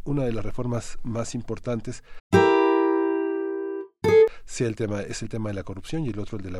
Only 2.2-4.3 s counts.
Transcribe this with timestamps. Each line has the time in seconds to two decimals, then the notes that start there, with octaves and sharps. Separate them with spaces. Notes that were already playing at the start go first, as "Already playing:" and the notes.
2.33 E4 G4 A#4
4.04 G#4 A4